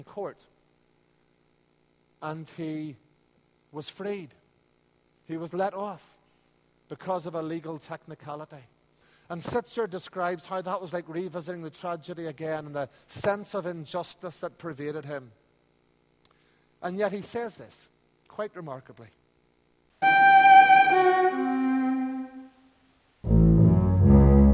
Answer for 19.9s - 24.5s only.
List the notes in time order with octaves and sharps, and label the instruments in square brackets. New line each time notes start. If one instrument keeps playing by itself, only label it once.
[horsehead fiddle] G5
F#4
C4
[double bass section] A1
F#2
C#2